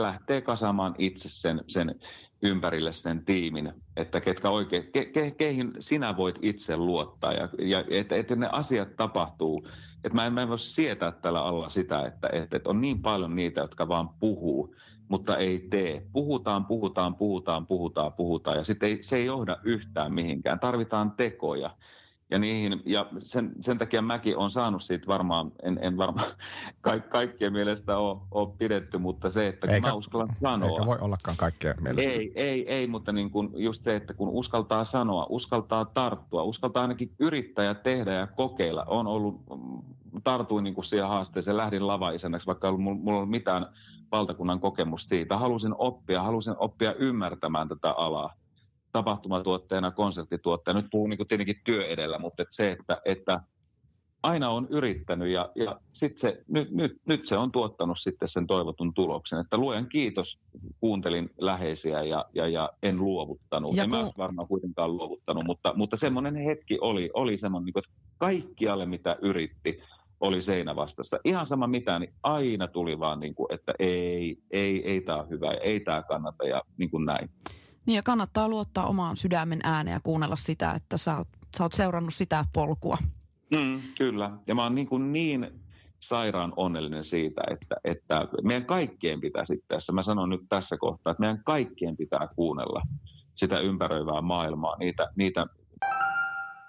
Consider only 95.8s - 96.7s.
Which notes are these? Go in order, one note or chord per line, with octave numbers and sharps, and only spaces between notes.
G5
E6
F6